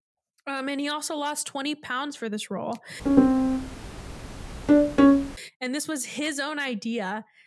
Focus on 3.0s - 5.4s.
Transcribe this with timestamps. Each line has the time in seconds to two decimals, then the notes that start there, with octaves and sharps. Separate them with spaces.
3.05 C#4
3.17 C4
4.69 D4
4.98 C#4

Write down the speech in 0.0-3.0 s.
Um, and he also lost 20 pounds for this role.